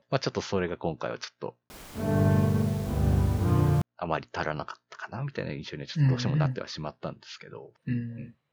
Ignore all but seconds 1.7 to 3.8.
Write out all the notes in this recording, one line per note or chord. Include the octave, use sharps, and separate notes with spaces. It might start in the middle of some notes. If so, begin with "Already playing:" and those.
G1 G2 A#2 A3
G1 C#2 A#2 G3 B3
F2 A#2 D3 F3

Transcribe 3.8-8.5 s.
あまり足らなかったかなみたいな印象にはちょっとどうしてもなってはしまったんですけど、うん。